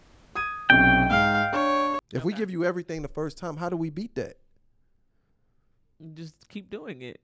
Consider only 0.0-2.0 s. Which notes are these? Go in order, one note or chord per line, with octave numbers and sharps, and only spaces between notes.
D#6 G#6 D#7
B1 C3 C#4 G5
G#2 F5
D4 C#5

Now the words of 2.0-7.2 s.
If we give you everything the first time, how do we beat that? Just keep doing it.